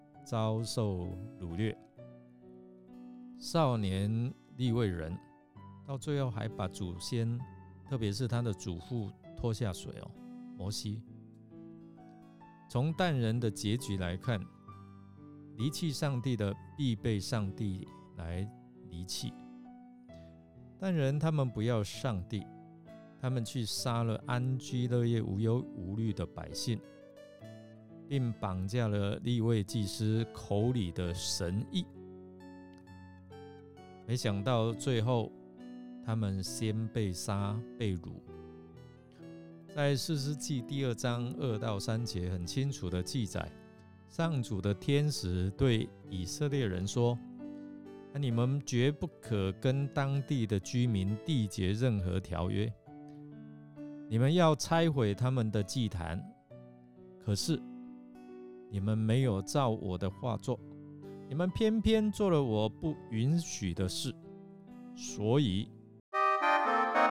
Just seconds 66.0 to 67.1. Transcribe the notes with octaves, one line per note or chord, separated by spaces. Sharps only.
G4 D#5
D4 F4 D#5 G5
A#3 C4 A4
A#3 C4 D#4 C#5 D#5 F#5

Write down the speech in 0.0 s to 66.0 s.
遭受掳掠，少年立位人，到最后还把祖先，特别是他的祖父拖下水哦。摩西从淡人的结局来看，离弃上帝的必被上帝来离弃。但人他们不要上帝，他们去杀了安居乐业、无忧无虑的百姓。并绑架了立位祭司口里的神意。没想到最后，他们先被杀被掳。在四世纪第二章二到三节很清楚的记载，上主的天使对以色列人说：“那你们绝不可跟当地的居民缔结任何条约，你们要拆毁他们的祭坛。可是你们没有照我的话做。”你们偏偏做了我不允许的事，所以